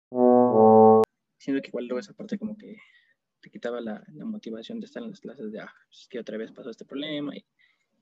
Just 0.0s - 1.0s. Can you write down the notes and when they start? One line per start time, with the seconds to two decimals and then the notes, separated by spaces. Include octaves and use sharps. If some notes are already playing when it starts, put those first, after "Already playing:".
0.14 B2
0.50 A2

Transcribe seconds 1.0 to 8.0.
siendo que igual luego esa parte como que te quitaba la, la motivación de estar en las clases de, ah, es que otra vez pasó este problema y,